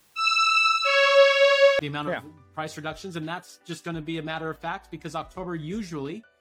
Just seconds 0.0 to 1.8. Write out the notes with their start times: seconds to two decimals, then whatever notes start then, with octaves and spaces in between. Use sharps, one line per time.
0.15 E6
0.83 C#5